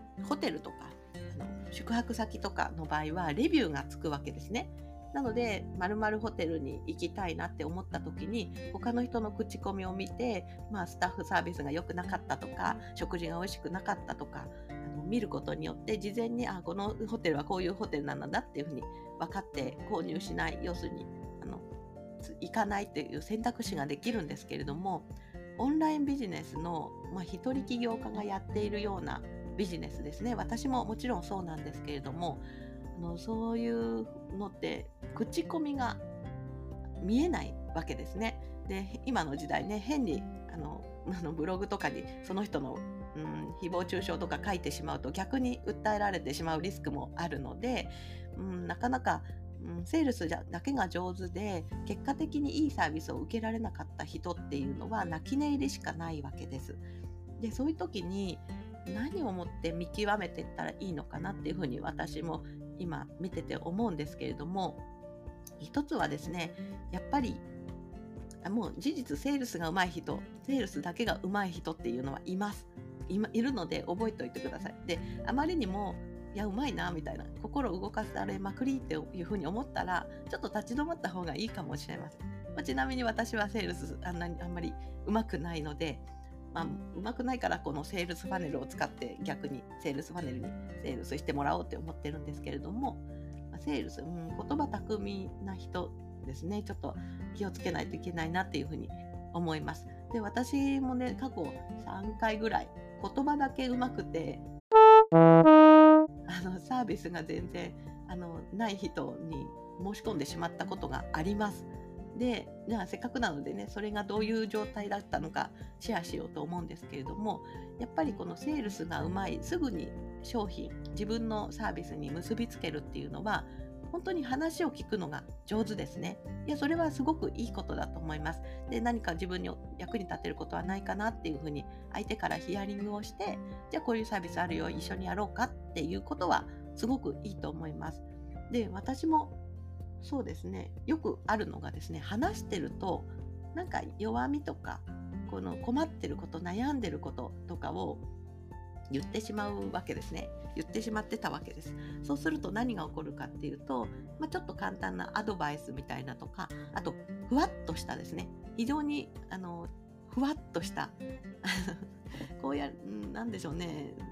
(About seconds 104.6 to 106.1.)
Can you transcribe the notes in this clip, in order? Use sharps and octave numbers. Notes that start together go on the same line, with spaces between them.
A4
E3
D#4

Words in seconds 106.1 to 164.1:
あのサービスが全然あのない人に申し込んでしまったことがあります。でじゃあせっかくなのでねそれがどういう状態だったのかシェアしようと思うんですけれどもやっぱりこのセールスがうまいすぐに商品自分のサービスに結びつけるっていうのは本当に話を聞くのが上手ですね。いや、それはすごくいいことだと思います。で、何か自分に役に立てることはないかなっていうふうに相手からヒアリングをして、じゃあこういうサービスあるよ、一緒にやろうかっていうことはすごくいいと思います。で、私もそうですね、よくあるのがですね、話してると、なんか弱みとか、この困ってること、悩んでることとかを言ってしまうわけですね。言ってしまってたわけです。そうすると何が起こるかっていうと、まあ、ちょっと簡単なアドバイスみたいなとかあとふわっとしたですね。非常にあのふわっとした。こうやなんでしょうね。